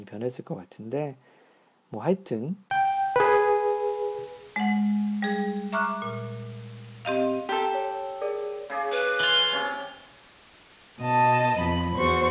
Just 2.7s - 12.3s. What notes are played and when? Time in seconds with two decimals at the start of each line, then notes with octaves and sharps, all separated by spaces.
2.71 G5
3.16 G#4 B4
4.56 G#3 F#5
5.22 G3 G#4
5.73 E5 A#5 C#6 D6 F6 F#6
6.02 A#2
7.05 C4 G4 D#5 F5
7.49 G4 A4 G5 A#5 C6
7.74 C#5
8.21 G#4 A#4 D5
8.70 C#3 G#4 D5
8.92 B4
9.20 E3 F4
9.53 C3 C#4
11.00 B2 D#5 A5
11.58 F2 B5
11.97 E2 F#4 C5 C#6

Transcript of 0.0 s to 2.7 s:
변했을 것 같은데, 뭐 하여튼